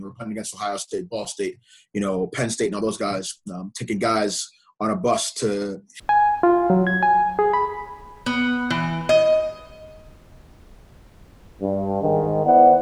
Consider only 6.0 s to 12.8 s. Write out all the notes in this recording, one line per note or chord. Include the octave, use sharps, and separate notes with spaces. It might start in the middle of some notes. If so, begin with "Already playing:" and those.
G#5
F4
F#3
G#6
G#5
G#4
B5
B3
E3
D#5
G2
G#2 D#3
B3 E4 C5 D5 F#5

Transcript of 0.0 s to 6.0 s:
We are playing against Ohio State, Ball State, you know, Penn State, and all those guys. Um, taking guys on a bus to